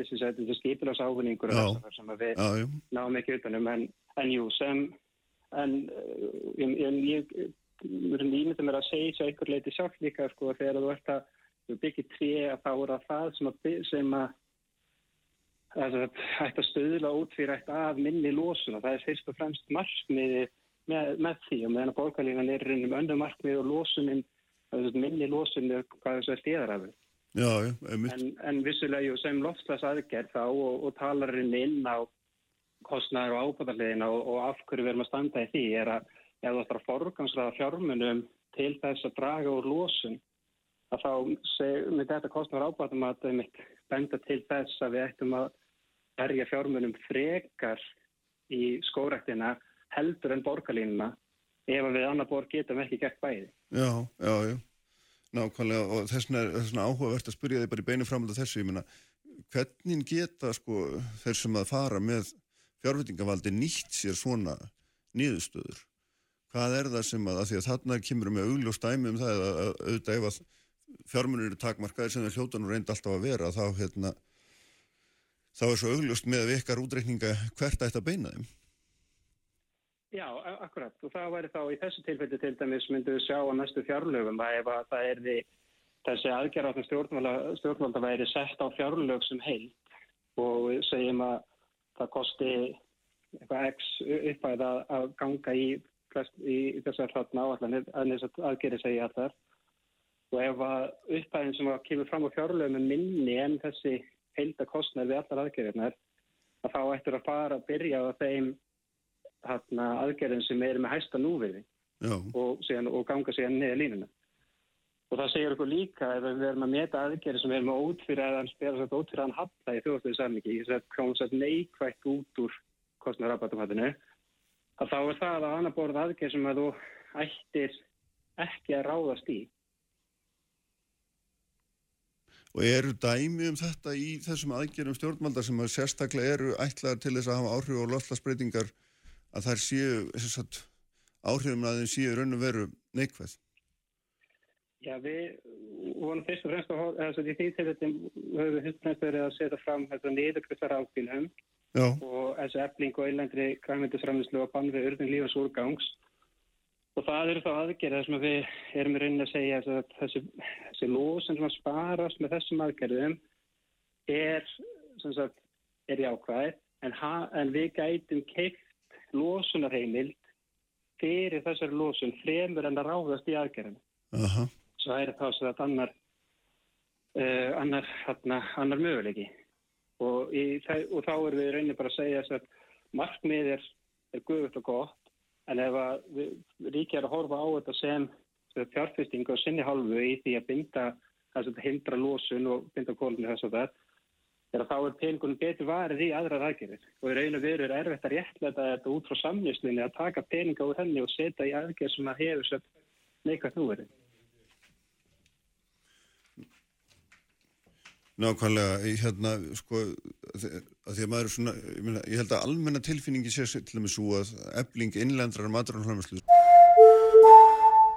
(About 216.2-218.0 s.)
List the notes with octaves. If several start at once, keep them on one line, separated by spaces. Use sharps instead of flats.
F5
A4
A5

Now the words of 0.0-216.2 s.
þessi skipilags ávinningur sem við já, náum ekki utanum en, en jú sem en ég, ég, ég ímyndum er að segja svo einhver leiti sjálf líka sko þegar þú ert að byggja trí að þá er það það sem að, sem að hægt að stöðla útfýrætt af minni lósun og það er fyrst og fremst markmiði með, með því. Og meðan að bólkalínan er um öndu markmiði og lósunin minni lósun er hvað þess að stíðar af en, en vissulega sem lofslags aðgerð þá og, og talarinn inn á kostnæður og ábúðarliðina og, og af hverju við erum að standa í því er að ef þú ætlar að forgansraða fjármunum til þess að draga úr lósun að þá með þetta kostnæður það mitt benda til þess að við ættum að erja fjármunum frekar í skórektina heldur en borgarlínuna ef við annar borg getum ekki gert bæði. Já, já, já. Nákvæmlega og þess vegna áhugavert að spyrja þig bara í beinu framölda þessu, ég minna, hvernig geta sko þeir sem að fara með fjárvitingavaldi nýtt sér svona nýðustöður? Hvað er það sem að, að því að þarna kemur með augljóst dæmi um það að auðvitað ef að fjármunir eru takmarkaðir sem það hljótan og reyndi alltaf að vera þá hérna þá er svo augljóst með að vikar útreikninga hvert ætti að beina þeim. Já, akkurat. Og það væri þá í þessu tilfelli til dæmis myndum við sjá á næstu fjárlögum að ef að það er því þessi aðgerðar á stjórnvalda væri sett á fjárlög sem heil og segjum að það kosti eitthvað x uppæð að ganga í, í þessar hlatna áallanir að þess að aðgerði segja allar og ef að uppæðin sem kemur fram á fjárlögum er minni en þessi heildakostnað við allar aðgerðirnar að þá ættur að fara að byrja á þeim aðgerðin sem er með hæsta núviði og, og ganga síðan niður línuna. Og það segir okkur líka ef við erum að meta aðgerði sem er með ótfyrir að ótfyrir hafla í þjóðstöðu samviki, þess að svo neikvægt út úr kostnarrabatumhattinu, að þá er það að annar borð aðgerð sem að þú ættir ekki að ráðast í. Og eru dæmi um þetta í þessum aðgerðum stjórnmaldar sem að sérstaklega eru ætlaðar til þess að hafa áhrif og loslasbreytingar að þær séu áhrifum að þeim séu raun og veru neikvæð? Já, við vonum fyrst og fremst að þess að í því til þetta höfum við fyrst og fremst verið að setja fram þetta niðurkvæðsar áfylgum og þessu efling og einlændri kvæmyndisframlislu og bann við urðin lífans úrgangs. Og það eru þá aðgerðar sem við erum í rauninni að segja að þessi, þessi lósun sem að sparast með þessum aðgerðum er, sagt, er jákvæð. En, ha, en við gætum keitt losunarheimild fyrir þessari losun fremur en að ráðast í aðgerðinu. Uh -huh. Svo er það svo að annar, uh, annar, hana, annar möguleiki. Og, í, og þá er við raunin bara að segja að markmið er, er guðvöld og gott en ef ríkja er að horfa á þetta sem fjárfesting og sinni halvu í því að binda þess að hindra losun og binda kólunni þess að það er að þá er peningunum betur varið í aðrar aðgerðir og í raun og veru er erfitt að réttlega þetta út frá samnjöslinni að taka peninga úr henni og setja í aðgerð sem að hefur svo neikvægt núverið. Nákvæmlega, hérna, sko, að því að maður er svona, ég, myna, ég held að almenna tilfinningi sé til dæmis svo að ebling innlendrar maturannhæmislu